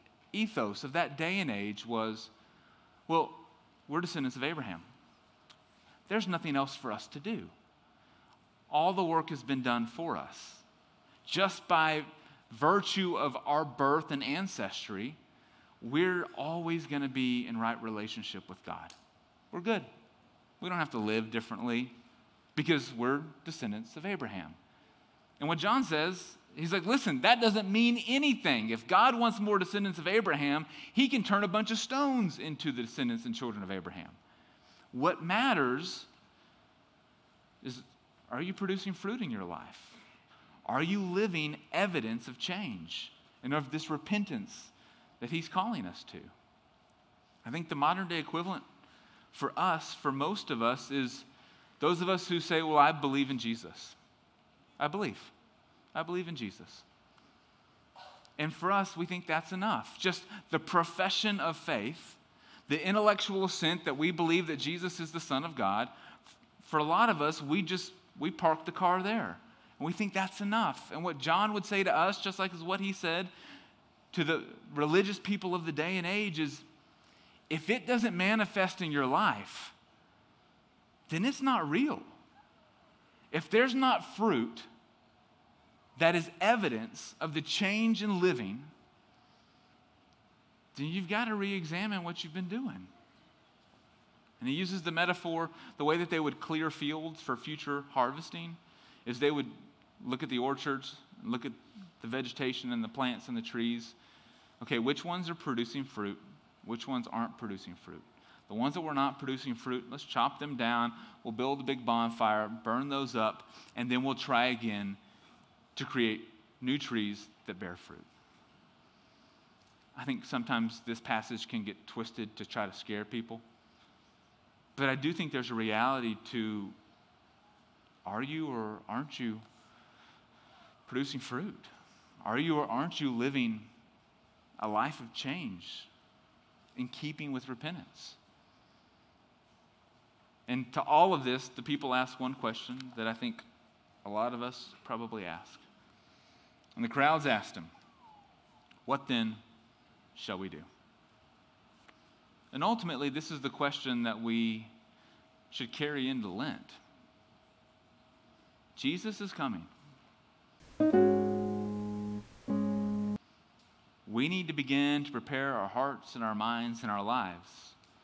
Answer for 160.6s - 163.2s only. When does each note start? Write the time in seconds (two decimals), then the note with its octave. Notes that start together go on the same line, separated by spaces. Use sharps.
160.80 D#4
160.92 G#2 G#3 C#4 F#4
162.48 G#2 G#3 C#4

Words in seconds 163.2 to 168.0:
We need to begin to prepare our hearts and our minds and our lives